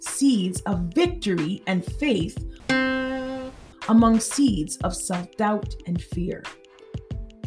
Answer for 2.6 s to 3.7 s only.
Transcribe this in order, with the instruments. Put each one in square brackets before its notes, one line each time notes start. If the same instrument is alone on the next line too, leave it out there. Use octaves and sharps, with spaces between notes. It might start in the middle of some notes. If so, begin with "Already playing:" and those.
[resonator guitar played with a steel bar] C4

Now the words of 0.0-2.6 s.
seeds of victory and faith